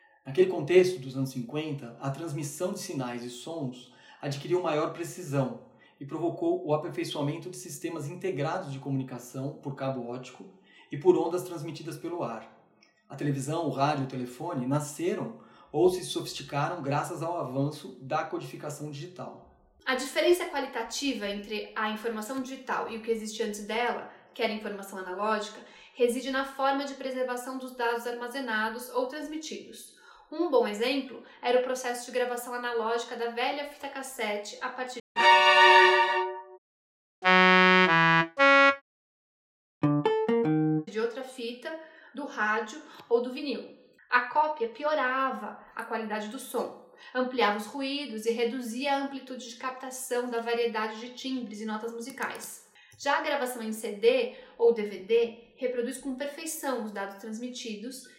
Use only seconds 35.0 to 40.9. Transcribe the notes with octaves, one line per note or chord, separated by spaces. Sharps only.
F#4 D5 A#5
F#3
E3
C#4
D3
A4
A#3
D#3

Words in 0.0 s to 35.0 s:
Naquele contexto dos anos 50, a transmissão de sinais e sons adquiriu maior precisão e provocou o aperfeiçoamento de sistemas integrados de comunicação por cabo óptico e por ondas transmitidas pelo ar. A televisão, o rádio e o telefone nasceram ou se sofisticaram graças ao avanço da codificação digital. A diferença qualitativa entre a informação digital e o que existe antes dela, que era informação analógica, reside na forma de preservação dos dados armazenados ou transmitidos. Um bom exemplo era o processo de gravação analógica da velha fita cassete a partir